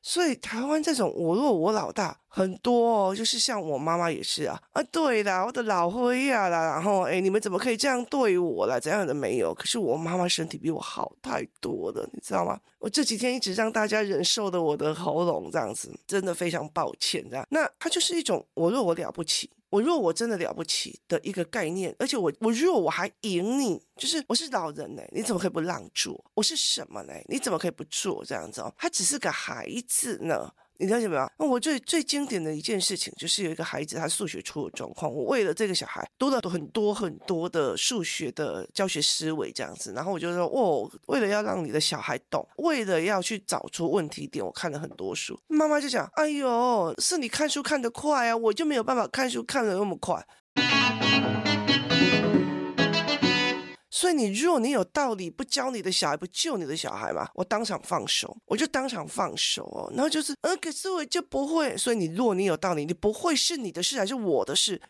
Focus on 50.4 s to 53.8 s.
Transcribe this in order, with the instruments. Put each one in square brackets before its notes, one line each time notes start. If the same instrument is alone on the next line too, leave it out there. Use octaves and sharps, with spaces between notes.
[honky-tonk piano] B2 D3 [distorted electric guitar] B3
[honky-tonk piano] A2 C#3 [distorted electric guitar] C#4
[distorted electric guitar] B3
[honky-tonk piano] A2
[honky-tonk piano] G#2 B2 [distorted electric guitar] C#4
[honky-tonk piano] A2 C#3
G#2 B2
A2
[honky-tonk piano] G#2 [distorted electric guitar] D4
[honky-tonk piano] B2 D3 [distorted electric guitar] C#4
[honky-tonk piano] C#3 E3 [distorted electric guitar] B3
[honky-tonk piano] D3 F#3
E3 G#3
E3 G#3
D3 F#3
[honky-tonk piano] E3 G#3 [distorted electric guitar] C#4
[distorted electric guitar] E4
D4
[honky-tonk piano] D3 F#3 [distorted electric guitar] B3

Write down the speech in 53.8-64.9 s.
所以你弱，你有道理不教你的小孩，不救你的小孩吗？我当场放手，我就当场放手哦。然后就是，呃，可是我就不会。所以你弱，你有道理，你不会是你的事还是我的事？